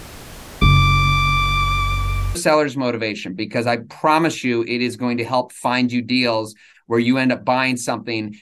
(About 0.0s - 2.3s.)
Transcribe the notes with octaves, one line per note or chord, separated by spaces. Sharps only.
F#1 D6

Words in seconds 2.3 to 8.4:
sellers' motivation because I promise you it is going to help find you deals where you end up buying something